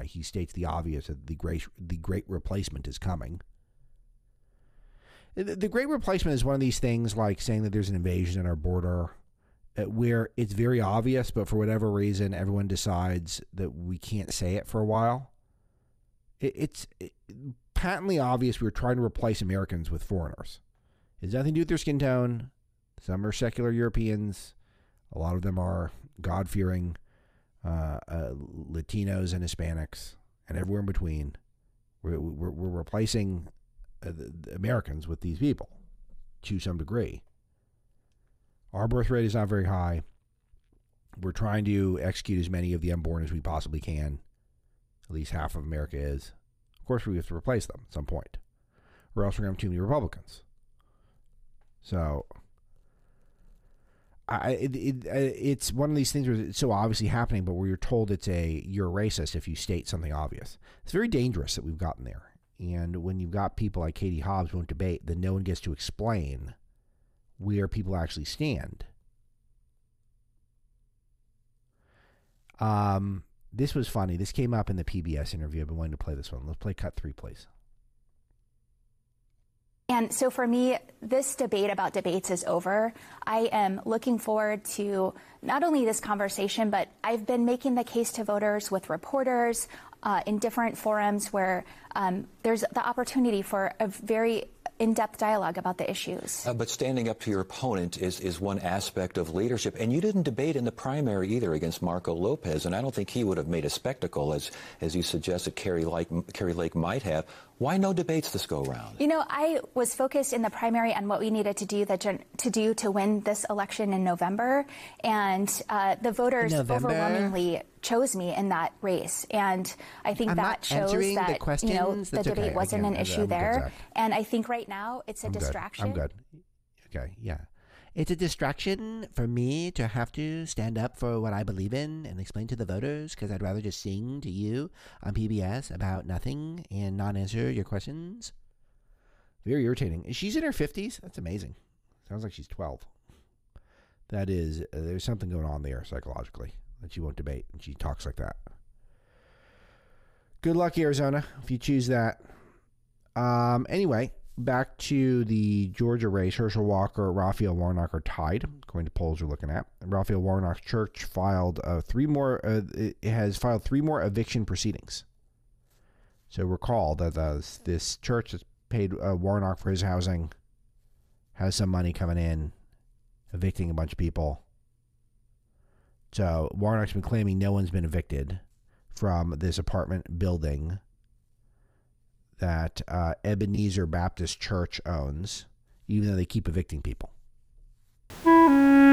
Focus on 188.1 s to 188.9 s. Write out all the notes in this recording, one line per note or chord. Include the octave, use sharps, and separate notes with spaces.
E4
C#4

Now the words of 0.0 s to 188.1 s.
He states the obvious that the great, the great replacement is coming. The great replacement is one of these things like saying that there's an invasion at our border uh, where it's very obvious, but for whatever reason, everyone decides that we can't say it for a while. it's it, patently obvious we were trying to replace Americans with foreigners. It has nothing to do with their skin tone. Some are secular Europeans. A lot of them are God fearing uh, uh, Latinos and Hispanics and everywhere in between. We're, we're, we're replacing uh, the, the Americans with these people to some degree. Our birth rate is not very high. We're trying to execute as many of the unborn as we possibly can. At least half of America is Of course, we have to replace them at some point, or else we're going to have too many Republicans. So, I, it, it, it's one of these things where it's so obviously happening, but where you're told it's a you're a racist if you state something obvious. It's very dangerous that we've gotten there. And when you've got people like Katie Hobbs won't debate, then no one gets to explain where people actually stand. Um, this was funny. This came up in the PBS interview. I've been wanting to play this one. Let's play cut three, please. And so for me, this debate about debates is over. I am looking forward to not only this conversation, but I've been making the case to voters with reporters uh, in different forums where um, there's the opportunity for a very in-depth dialogue about the issues. Uh, but standing up to your opponent is, is one aspect of leadership. And you didn't debate in the primary either against Marco Lopez. And I don't think he would have made a spectacle, as, as you suggested Kari Lake, Kari Lake might have. Why no debates this go round? You know, I was focused in the primary on what we needed to do that to do to win this election in November, and uh, the voters November? overwhelmingly chose me in that race, and I think I'm that shows that you know the debate okay. wasn't an issue I'm there, and I think right now it's a I'm distraction. Good. I'm good. Okay, yeah. It's a distraction for me to have to stand up for what I believe in and explain to the voters because I'd rather just sing to you on PBS about nothing and not answer your questions. Very irritating. She's in her 50s. That's amazing. Sounds like she's 12. That is, uh, there's something going on there psychologically that she won't debate and she talks like that. Good luck, Arizona, if you choose that. Um, anyway, back to the Georgia race, Herschel Walker, Raphael Warnock are tied, according to polls we're looking at. Raphael Warnock's church filed uh, three more. Uh, it has filed three more eviction proceedings. So recall that this church has paid uh, Warnock for his housing, has some money coming in, evicting a bunch of people. So Warnock's been claiming no one's been evicted from this apartment building that uh, Ebenezer Baptist Church owns, even though they keep evicting people.